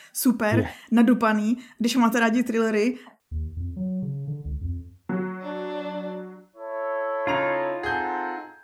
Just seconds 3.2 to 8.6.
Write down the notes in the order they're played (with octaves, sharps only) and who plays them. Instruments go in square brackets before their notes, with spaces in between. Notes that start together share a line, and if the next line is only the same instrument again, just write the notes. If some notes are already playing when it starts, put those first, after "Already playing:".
[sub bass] D#2
F2
F#3
C#3
D3
C#2
F2
[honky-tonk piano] F#3
[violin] D4
[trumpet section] E4 A4 C#5
[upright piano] C#3 A#5 F7 [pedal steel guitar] D#4 F4
[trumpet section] C4 A4 F#5 [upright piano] G#4 G6